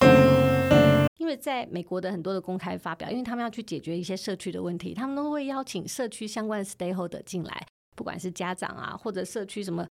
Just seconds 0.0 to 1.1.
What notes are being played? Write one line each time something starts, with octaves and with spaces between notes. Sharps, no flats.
F#1 F#2 D3 A3 C4
F#1 F#2 D3 A3 D4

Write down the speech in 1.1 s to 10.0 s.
因为在美国的很多的公开发表，因为他们要去解决一些社区的问题，他们都会邀请社区相关的 stakeholder 进来，不管是家长啊，或者社区什么。